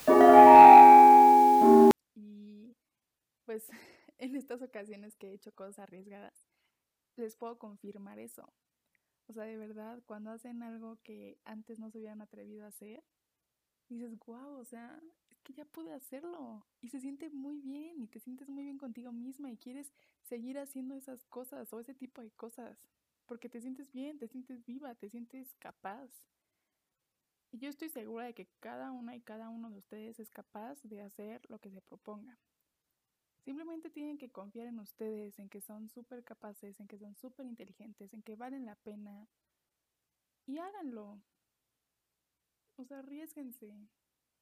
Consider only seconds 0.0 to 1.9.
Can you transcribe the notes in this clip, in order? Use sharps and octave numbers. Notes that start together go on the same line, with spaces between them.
C4 F4 G#4 D#5
F5
G#5
A#5
G#5
G5
G#5
A#3 D#4 G4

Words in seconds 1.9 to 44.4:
Y pues en estas ocasiones que he hecho cosas arriesgadas, les puedo confirmar eso. O sea, de verdad, cuando hacen algo que antes no se hubieran atrevido a hacer, dices, wow, o sea, es que ya pude hacerlo. Y se siente muy bien y te sientes muy bien contigo misma y quieres seguir haciendo esas cosas o ese tipo de cosas. Porque te sientes bien, te sientes viva, te sientes capaz. Y yo estoy segura de que cada una y cada uno de ustedes es capaz de hacer lo que se proponga. Simplemente tienen que confiar en ustedes, en que son súper capaces, en que son súper inteligentes, en que valen la pena. Y háganlo. O sea, arriesguense.